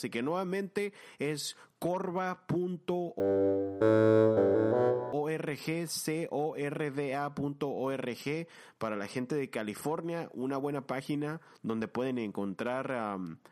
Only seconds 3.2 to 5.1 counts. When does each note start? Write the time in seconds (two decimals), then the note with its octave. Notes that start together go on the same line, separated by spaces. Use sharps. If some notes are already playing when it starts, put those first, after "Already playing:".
Already playing: G2
3.81 A2
4.36 G2
4.55 A2
4.73 B2